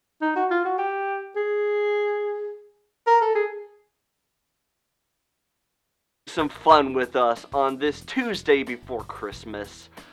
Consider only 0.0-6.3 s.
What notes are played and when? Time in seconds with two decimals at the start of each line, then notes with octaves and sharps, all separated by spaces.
0.21 D#4
0.35 F#4
0.50 F4
0.65 F#4
0.78 G4
1.36 G#4
3.07 A#4
3.21 A4
3.35 G#4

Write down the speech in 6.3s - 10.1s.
some fun with us on this Tuesday before Christmas.